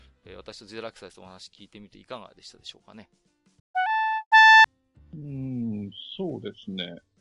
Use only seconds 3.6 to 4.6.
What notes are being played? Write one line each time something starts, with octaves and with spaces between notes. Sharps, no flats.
F#5
A5
A5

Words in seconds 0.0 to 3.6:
えー、私とジェラクサイスお話聞いてみていかがでしたでしょうかね？